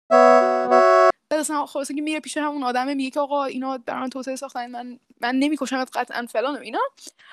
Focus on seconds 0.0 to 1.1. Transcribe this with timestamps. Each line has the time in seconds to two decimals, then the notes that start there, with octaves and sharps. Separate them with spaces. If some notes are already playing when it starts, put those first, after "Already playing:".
0.11 B3 C#5 E5
0.41 F#4
0.70 F#4 C#5 E5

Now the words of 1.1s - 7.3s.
بعد اصلا خلاصه که میره پیش همون آدمه میگه که آقا اینا برای من توطئه ساختن من من نمیکشمت قطعا فلان و اینا.